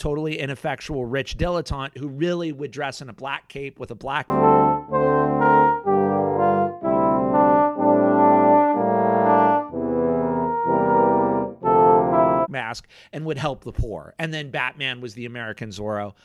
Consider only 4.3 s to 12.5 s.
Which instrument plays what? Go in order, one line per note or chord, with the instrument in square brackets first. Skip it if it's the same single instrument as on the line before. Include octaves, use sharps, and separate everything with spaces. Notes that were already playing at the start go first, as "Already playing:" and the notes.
Already playing: [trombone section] D2 D3 G3 C4
A4
D2 D3 A3 C4 C5
A#4
G2 D3 G3 A#3 G4
F4
D2 C3 G3 C4 E4
D4
A2 G3 C4 D4
A2 G3 A#3
D4
E2 C3 E3
A#4
E2 C3 E3 G3 A#3
D2 C3 F3 A#3 A4
E4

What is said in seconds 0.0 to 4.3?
totally ineffectual rich dilettante who really would dress in a black cape with a black